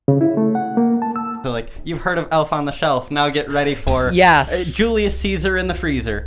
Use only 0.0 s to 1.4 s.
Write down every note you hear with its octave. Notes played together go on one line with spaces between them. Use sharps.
C#3
E4
A3
F#5
A#3
A5
E6